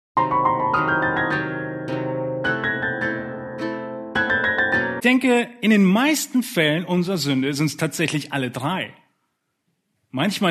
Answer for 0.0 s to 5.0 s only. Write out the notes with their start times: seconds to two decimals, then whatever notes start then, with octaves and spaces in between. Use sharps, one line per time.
0.17 C3 D#3 F#3 A#5 C6
0.31 B5 C#6
0.45 A#5 C6
0.60 A5 B5
0.73 C3 D#3 F#3 D#6 F6
0.88 F6 G6
1.02 G6 A6
1.16 G#6 A#6
1.30 C3 D#3 F#3 G6 A6
1.88 C3 D#3 F#3
2.44 A3 C4 E4 A4 F#6 G#6
2.64 G#6 A#6
2.82 G6 A6
3.01 A3 C4 E4 A4 G6 A6
3.58 A3 C4 E4 A4
4.15 A3 C4 E4 A4 F#6 G#6
4.30 G6 A6
4.44 G#6 A#6
4.58 G6 A6
4.72 B2 F#3 A#3 C#4 G6 A6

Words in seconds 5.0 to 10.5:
denke, in den meisten Fällen unserer Sünde sind es tatsächlich alle drei. Manchmal